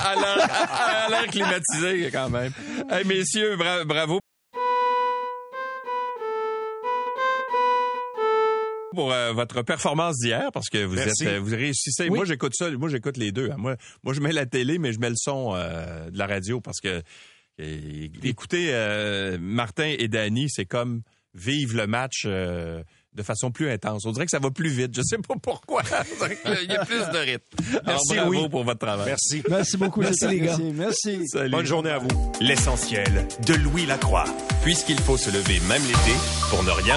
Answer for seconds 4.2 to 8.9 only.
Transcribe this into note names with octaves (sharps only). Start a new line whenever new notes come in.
B4
C5
B4
A4
B4
C5
B4
A4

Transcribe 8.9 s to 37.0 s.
pour euh, votre performance d'hier parce que vous Merci. êtes, euh, vous réussissez. Oui. Moi, j'écoute ça. Moi, j'écoute les deux. hein. Moi, moi, je mets la télé, mais je mets le son euh, de la radio parce que euh, Martin et Danny, c'est comme vivent le match de façon plus intense. On dirait que ça va plus vite. Je sais pas pourquoi. Il y a plus de rythme. Merci Alors, bravo Louis pour votre travail. Merci. Merci beaucoup. Merci, les gars. Merci. Salut. Bonne journée à vous. L'essentiel de Louis Lacroix, puisqu'il faut se lever même l'été pour ne rien